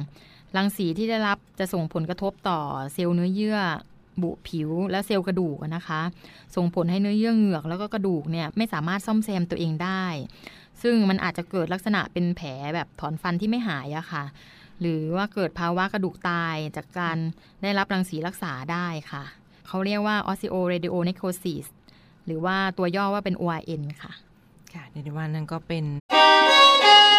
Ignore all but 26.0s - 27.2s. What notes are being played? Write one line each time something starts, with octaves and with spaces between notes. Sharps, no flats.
D#4 G4
C#5
G#4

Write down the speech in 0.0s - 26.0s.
ๆ รังสีที่ได้รับจะส่งผลกระทบต่อเซลล์เนื้อเยื่อบุผิวและเซลล์กระดูกนะคะส่งผลให้เนื้อเยื่อเหงือกแล้วก็กระดูกเนี่ยไม่สามารถซ่อมแซมตัวเองได้ซึ่งมันอาจจะเกิดลักษณะเป็นแผลแบบถอนฟันที่ไม่หายอะค่ะหรือว่าเกิดภาวะกระดูกตายจากการได้รับรังสีรักษาได้ค่ะ เขาเรียกว่า osteoradionecrosis หรือว่าตัวย่อว่าเป็น ORN ค่ะ ค่ะเดี๋ยวว่านั่นก็เป็น